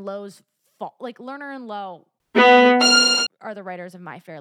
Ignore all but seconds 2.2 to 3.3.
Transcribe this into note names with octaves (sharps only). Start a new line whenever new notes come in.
B3
F6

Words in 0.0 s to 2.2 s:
Loewe's fault. Like Lerner and Loewe